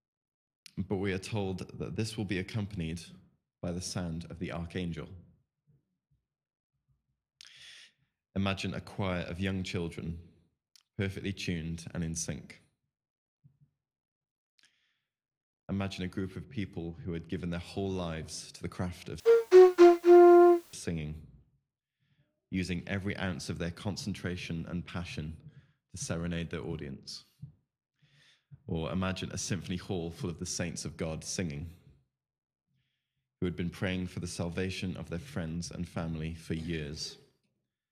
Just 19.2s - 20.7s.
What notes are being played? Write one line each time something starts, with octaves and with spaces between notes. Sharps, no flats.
A#4
F#4
F4
F4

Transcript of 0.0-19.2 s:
but we are told that this will be accompanied by the sound of the archangel. Imagine a choir of young children, perfectly tuned and in sync. Imagine a group of people who had given their whole lives to the craft of